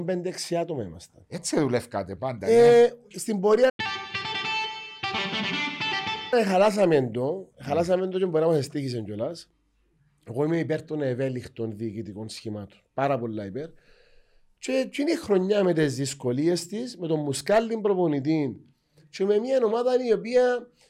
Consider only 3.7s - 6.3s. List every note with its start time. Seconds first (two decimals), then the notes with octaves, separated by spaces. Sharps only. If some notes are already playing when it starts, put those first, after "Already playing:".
3.80 A4
3.85 G4
4.15 G4
4.25 A4
4.35 G4
4.45 A4
5.04 G4
5.14 A3
5.18 G3
5.34 A3
5.44 G3
5.53 D4
5.82 A4
5.93 G4
6.07 A4